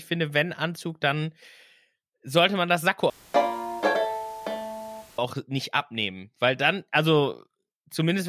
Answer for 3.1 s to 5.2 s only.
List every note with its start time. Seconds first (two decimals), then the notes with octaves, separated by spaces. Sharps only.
3.34 A#3 F4 D5 B5
3.83 F4 A4 C#5 D5 G5
3.95 A4 E5
4.47 A3